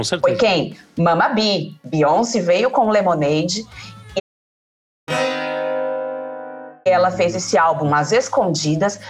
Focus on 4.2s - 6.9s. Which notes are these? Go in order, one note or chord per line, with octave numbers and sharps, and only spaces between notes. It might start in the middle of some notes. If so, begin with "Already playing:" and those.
D#3 B3 C4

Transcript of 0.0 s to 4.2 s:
certeza. Foi quem? Mama B. Beyoncé veio com Lemonade e